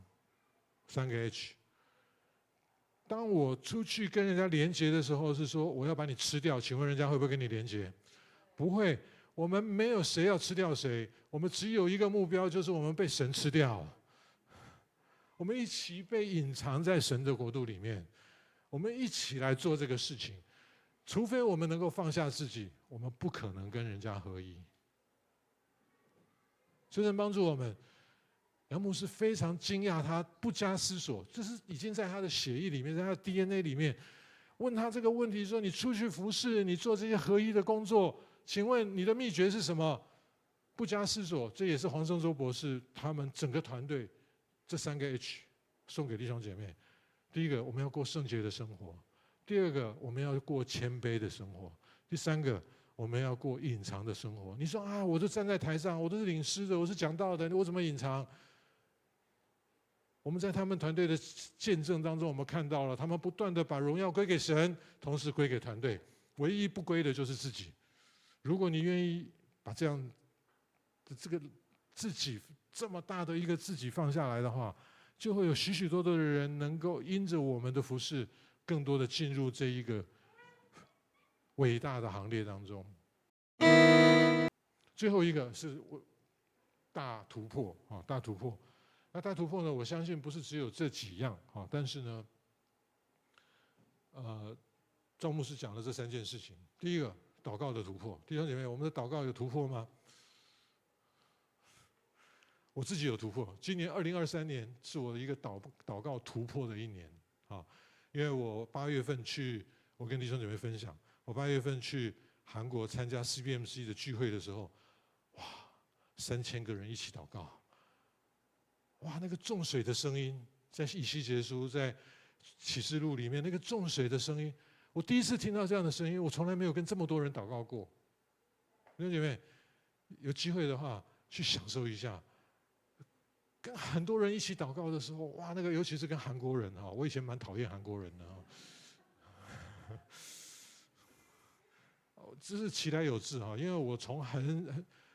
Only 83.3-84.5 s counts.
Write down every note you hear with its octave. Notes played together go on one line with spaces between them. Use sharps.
D#3 B3 E4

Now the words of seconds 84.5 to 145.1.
最后一个是我大突破啊！大突破，那大突破呢？我相信不是只有这几样啊，但是呢，呃，赵牧师讲了这三件事情。第一个，祷告的突破。弟兄姐妹，我们的祷告有突破吗？我自己有突破。今年二零二三年是我的一个祷祷告突破的一年啊，因为我八月份去，我跟弟兄姐妹分享，我八月份去。韩国参加 CBMC 的聚会的时候，哇，三千个人一起祷告，哇，那个重水的声音，在以西结书，在启示录里面那个重水的声音，我第一次听到这样的声音，我从来没有跟这么多人祷告过。弟兄姐妹，有机会的话去享受一下，跟很多人一起祷告的时候，哇，那个尤其是跟韩国人哈，我以前蛮讨厌韩国人的哈。这是其来有自哈，因为我从很